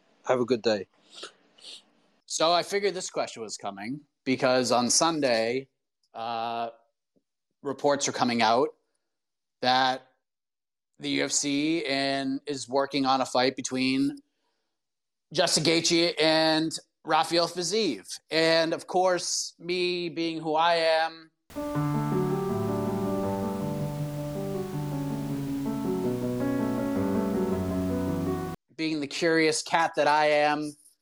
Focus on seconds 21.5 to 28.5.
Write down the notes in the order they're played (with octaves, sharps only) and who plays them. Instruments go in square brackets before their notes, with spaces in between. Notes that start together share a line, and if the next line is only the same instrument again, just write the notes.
[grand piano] D4
D3
A3
F#3
G4
A2
D4
G3
D4
G2
A3
D3
D3
D3
D4
G3
F#4
D3
C#4
A3
C#3
C#3
A3
F#3
B2
B2
C#4
A3
C#4
G2
A3
F#3
F#2
F#2
B3
E3
F#4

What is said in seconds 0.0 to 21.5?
Have a good day. So I figured this question was coming because on Sunday, uh, reports are coming out that the UFC and is working on a fight between Justin Gaethje and Rafael Fiziev. And of course, me being who I am,